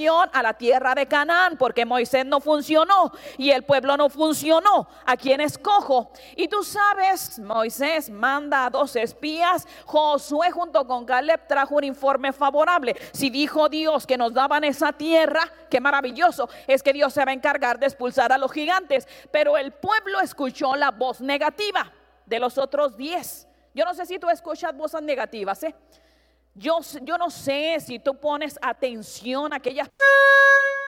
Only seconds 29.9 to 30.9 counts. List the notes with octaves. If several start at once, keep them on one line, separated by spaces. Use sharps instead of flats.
C#5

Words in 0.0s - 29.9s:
a la tierra de Canaán, porque Moisés no funcionó y el pueblo no funcionó. ¿A quién escojo? Y tú sabes, Moisés manda a dos espías, Josué junto con Caleb trajo un informe favorable. Si dijo Dios que nos daban esa tierra, qué maravilloso, es que Dios se va a encargar de expulsar a los gigantes. Pero el pueblo escuchó la voz negativa de los otros diez. Yo no sé si tú escuchas voces negativas, ¿eh? Yo, yo, no sé si tú pones atención a aquellas